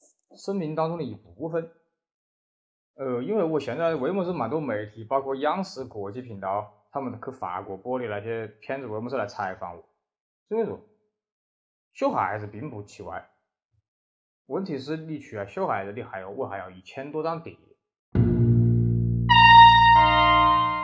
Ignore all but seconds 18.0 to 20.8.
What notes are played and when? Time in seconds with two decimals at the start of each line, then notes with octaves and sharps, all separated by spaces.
18.15 A#1
19.30 A#5
19.95 D#4 F5 C6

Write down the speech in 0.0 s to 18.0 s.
生命当中的一部分。呃，因为我现在为么子蛮多媒体，包括央视国际频道，他们去法国播的那些片子，为什么是来采访我？所以说。小孩子并不奇怪，问题是你去了小孩子，你还要我还要一千多张碟，